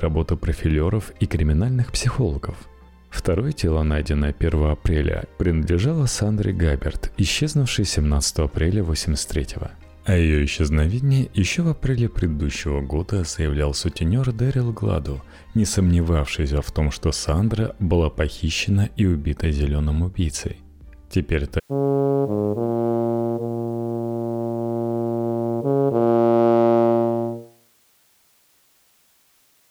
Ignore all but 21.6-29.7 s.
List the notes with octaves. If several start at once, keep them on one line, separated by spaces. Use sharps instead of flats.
C#3
G#2
A#2
A#2
C#3
A#2